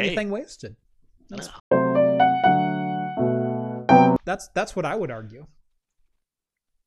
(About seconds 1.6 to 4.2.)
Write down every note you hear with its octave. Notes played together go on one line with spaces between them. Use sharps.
C3 F#3 A3 C5
D5
F#5
D3 F#3 A3 F#5
B2 A3
C3 F#3 B3 G5